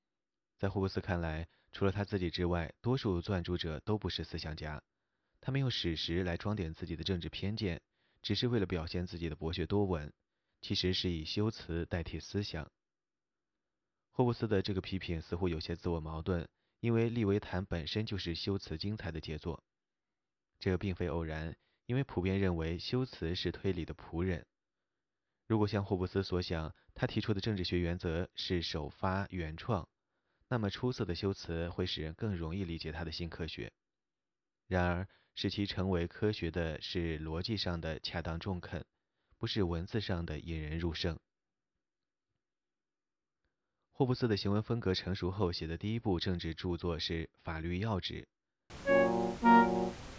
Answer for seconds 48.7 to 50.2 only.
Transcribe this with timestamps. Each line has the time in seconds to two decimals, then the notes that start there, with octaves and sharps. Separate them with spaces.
48.87 A#2 F#3 C#4 C#5
49.43 A#2 F#3 A#3 A#4